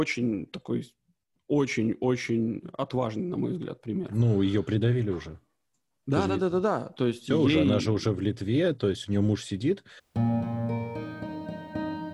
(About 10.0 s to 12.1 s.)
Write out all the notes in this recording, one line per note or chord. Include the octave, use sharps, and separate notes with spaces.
A#2
A#2
A#4
D#4
D#4
D#4
D#4